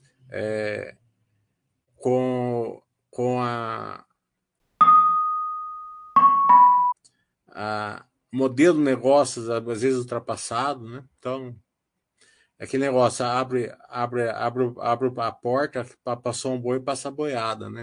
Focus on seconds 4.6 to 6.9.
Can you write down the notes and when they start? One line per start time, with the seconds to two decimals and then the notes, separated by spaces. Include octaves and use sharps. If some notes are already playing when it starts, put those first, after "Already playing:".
4.81 D#6
6.16 C#6
6.49 B5